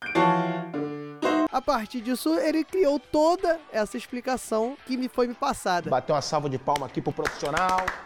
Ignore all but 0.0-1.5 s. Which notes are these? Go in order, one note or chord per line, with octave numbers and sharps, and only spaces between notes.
G6 D7
E3 F3 F#4 C#5 A5 C7
D3
D#4 F#4 C5 E5